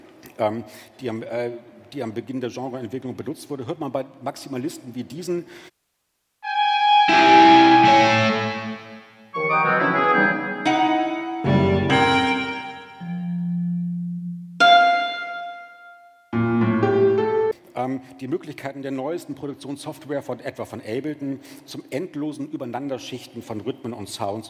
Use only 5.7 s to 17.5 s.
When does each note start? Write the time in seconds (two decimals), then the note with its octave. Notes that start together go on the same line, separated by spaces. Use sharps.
6.44 G5 G#5
7.09 E4 G4
7.85 A3 C#5
9.34 D#2 D#3 F3 C#6
9.50 D#5 F#5 G5 A#5 D6 D#6
9.64 B2 D3 F3 F#3 G#3 C4
9.80 F#3 C#4 D4 E4
9.95 B3 G#4
10.14 C#3 E3 G3 D#4 G#4 G5
10.65 D#4 E4 F#5
11.44 F#1 G3
11.90 C4 A#4 G5 G#6 F#7
13.00 F3
14.60 F5
16.33 A#2
16.61 A2
16.83 G4
17.18 A4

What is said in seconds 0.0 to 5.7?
ähm, die am äh, die am Beginn der Genreentwicklung benutzt wurde, hört man bei Maximalisten wie diesen